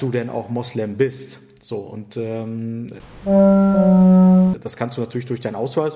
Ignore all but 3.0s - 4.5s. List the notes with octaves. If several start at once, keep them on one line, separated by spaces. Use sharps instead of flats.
G3
F#3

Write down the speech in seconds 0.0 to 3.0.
du denn auch Moslem bist. So, und ähm,